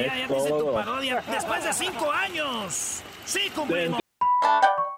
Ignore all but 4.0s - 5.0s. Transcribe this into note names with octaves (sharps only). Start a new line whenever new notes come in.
B5
A3 D4 A5
D5 F#5 G5
C#6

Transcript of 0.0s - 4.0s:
Ya, ya te hice tu parodia. Después de cinco años. Sí, cumplimos.